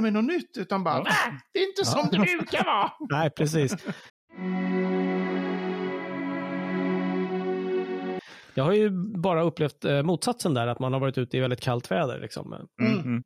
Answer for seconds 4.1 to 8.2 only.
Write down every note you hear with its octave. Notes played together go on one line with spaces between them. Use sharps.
F#3 A#3 C#4 E4 F#4
G#4
C#3 F#3 C#4 E4
F#4
F#3 A#3 C#4